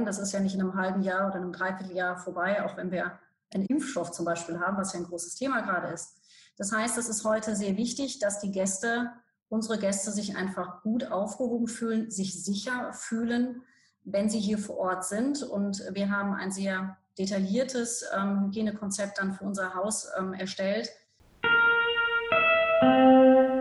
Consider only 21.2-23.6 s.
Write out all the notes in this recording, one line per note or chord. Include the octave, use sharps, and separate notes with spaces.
A#4
E5
C4